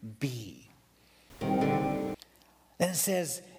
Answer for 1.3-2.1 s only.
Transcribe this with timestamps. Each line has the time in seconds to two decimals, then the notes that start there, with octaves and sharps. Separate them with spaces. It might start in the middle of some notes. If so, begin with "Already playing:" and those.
1.41 D#3 G3 C4 D#4
1.61 D3